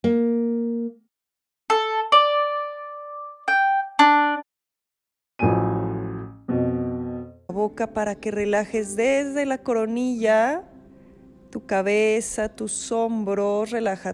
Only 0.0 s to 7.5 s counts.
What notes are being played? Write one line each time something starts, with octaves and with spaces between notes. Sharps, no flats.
A#3
A4
D5
G5
D4
A1 A2 F3 F#3 G#5 D#7
F2 B2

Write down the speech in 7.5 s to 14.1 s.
boca para que relajes desde la coronilla tu cabeza, tus hombros, relaja